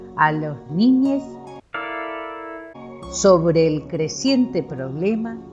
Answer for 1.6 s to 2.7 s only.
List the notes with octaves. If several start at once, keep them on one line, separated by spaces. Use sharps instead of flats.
E4 A4 A#4 D5 F5